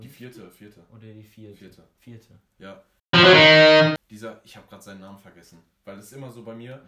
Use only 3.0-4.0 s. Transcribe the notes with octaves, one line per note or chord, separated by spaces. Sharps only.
F3
F#3
D#3